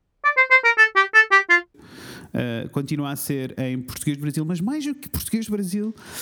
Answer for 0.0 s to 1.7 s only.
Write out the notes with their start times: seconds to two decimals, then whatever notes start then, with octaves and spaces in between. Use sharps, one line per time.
0.24 D5
0.37 C5
0.51 C5
0.64 A#4
0.78 A4
0.96 G4
1.14 A4
1.32 G4
1.50 F4